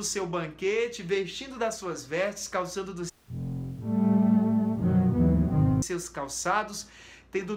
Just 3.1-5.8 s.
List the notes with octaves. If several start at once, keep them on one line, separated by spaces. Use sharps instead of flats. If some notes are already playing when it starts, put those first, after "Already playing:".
F1
A2 G3 A3
F#2 B2 D#3 F3 F#3
D#2 G#2 E3 F#3 B3
G#1 B2 D#3 C4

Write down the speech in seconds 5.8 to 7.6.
seus calçados, tendo